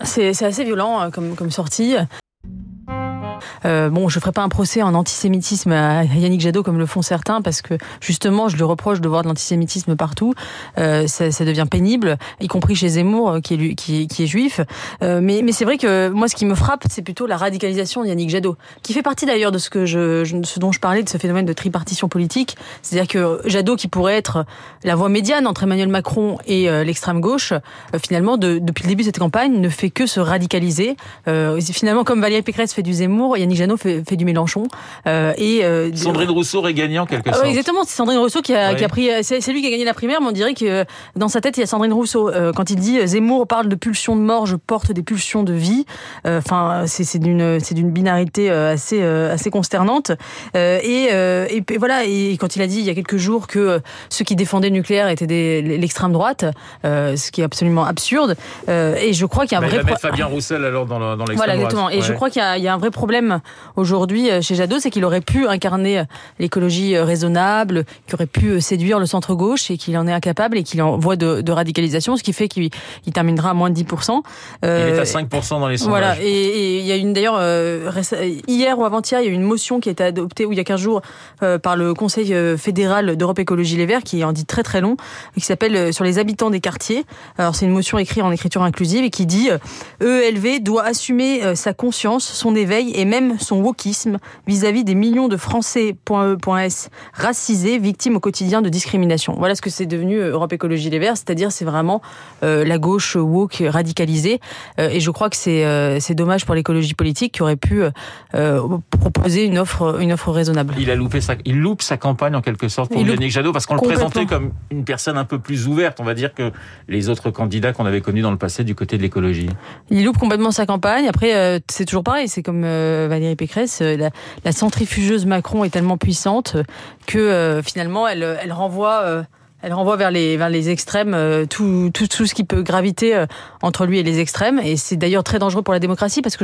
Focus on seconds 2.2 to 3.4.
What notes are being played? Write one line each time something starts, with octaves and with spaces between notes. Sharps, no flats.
A#1 F#3
F#3 A3
G#2 F3 C4
G#3